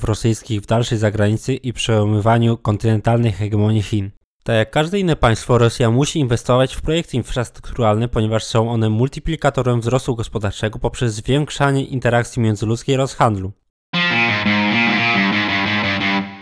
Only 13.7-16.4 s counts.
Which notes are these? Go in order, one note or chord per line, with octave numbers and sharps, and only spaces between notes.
F3
A#2
G#2
G#2
A#2
G#2
A#2
G2
G#2
G2
G#2
G2
G2